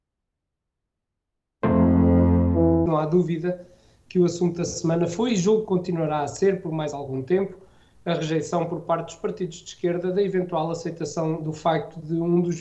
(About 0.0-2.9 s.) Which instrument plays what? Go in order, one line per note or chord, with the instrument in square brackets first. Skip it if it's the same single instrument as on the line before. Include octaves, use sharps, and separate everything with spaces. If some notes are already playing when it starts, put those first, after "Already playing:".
[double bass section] F2 [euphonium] G#2 [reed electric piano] F3 A3 C5
[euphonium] E3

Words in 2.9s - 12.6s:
não há dúvida que o assunto da semana foi e julgo continuará a ser por mais algum tempo a rejeição por parte dos partidos de esquerda da eventual aceitação do facto de um dos